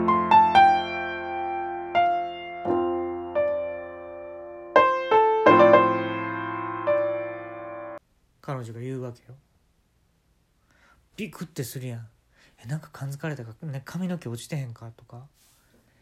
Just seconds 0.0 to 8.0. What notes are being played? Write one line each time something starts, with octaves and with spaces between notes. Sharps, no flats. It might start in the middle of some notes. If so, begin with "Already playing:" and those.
Already playing: F2 F3 A3
C6
A5
G5
F5
F2 F3 C4
D5
C5
A4
A2 F3 C4 C5
D5
C5
D5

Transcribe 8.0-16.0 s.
彼女が言うわけよ。ビクってするやん。えなんか感づかれたか、ね、髪の毛落ちてへんかとか